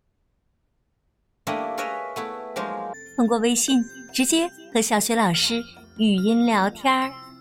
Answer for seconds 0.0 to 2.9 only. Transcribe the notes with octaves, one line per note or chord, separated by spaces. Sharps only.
G3 A3 A#3 D4 E4 D#5
G#4 A#4 B4 C#5 D#5 E5
A3 B3 E4
F3 F#3 G#3 A#3 D#4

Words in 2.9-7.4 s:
通过微信直接和小雪老师语音聊天儿。